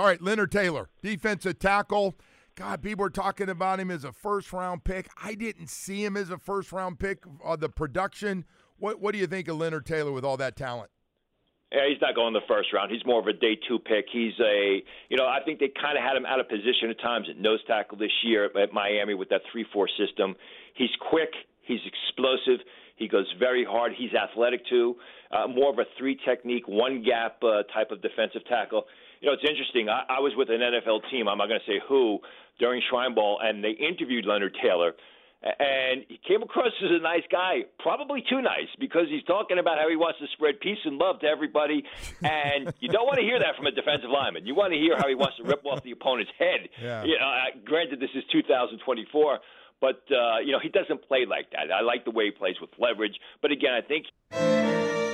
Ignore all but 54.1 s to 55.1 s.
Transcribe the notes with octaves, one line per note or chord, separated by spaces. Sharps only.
A2 E3 A3 D4 C5 E5
A#4 D5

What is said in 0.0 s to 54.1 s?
All right, Leonard Taylor, defensive tackle. God, people are talking about him as a first round pick. I didn't see him as a first round pick. Uh, the production. What what do you think of Leonard Taylor with all that talent? Yeah, he's not going the first round. He's more of a day two pick. He's a, you know, I think they kind of had him out of position at times at nose tackle this year at Miami with that three-four system. He's quick. He's explosive. He goes very hard. He's athletic too. Uh, more of a three technique, one gap uh, type of defensive tackle. You know, it's interesting. I, I was with an NFL team. I'm not going to say who during Shrine Bowl, and they interviewed Leonard Taylor and he came across as a nice guy, probably too nice because he's talking about how he wants to spread peace and love to everybody, and you don't want to hear that from a defensive lineman. You want to hear how he wants to rip off the opponent's head. Yeah. You know, uh, granted, this is 2024. But uh, you know he doesn't play like that. I like the way he plays with leverage. But again, I think